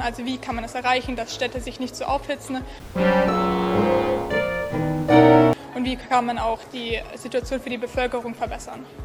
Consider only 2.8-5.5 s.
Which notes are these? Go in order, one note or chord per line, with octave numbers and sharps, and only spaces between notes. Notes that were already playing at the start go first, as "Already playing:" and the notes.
F#3 G3 C#4 D4 C5
C#2 A#2 F#3 F#4 E6
G#2 G#4 C5
F3 A#4 D5
E2 D#3 E3
B2 C#4 D#4 E4 A#4 D5 F#5 G5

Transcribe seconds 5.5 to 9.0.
und wie kann man auch die Situation für die Bevölkerung verbessern.